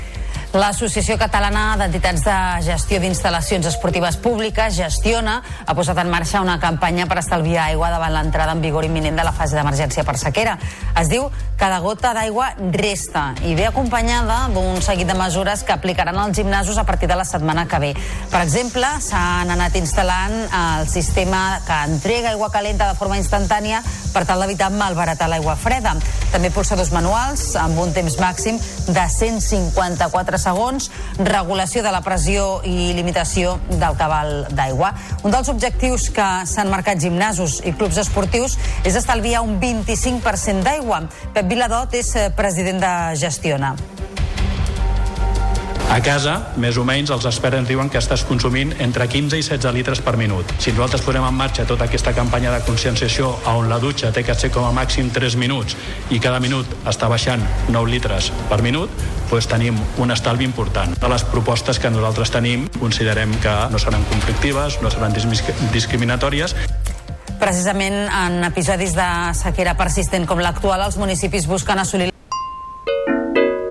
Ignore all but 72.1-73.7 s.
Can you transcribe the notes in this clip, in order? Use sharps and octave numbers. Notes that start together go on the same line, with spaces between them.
C6
A#4 C#5
B3 C#4 E4
F#4 A#4 C#5 D#5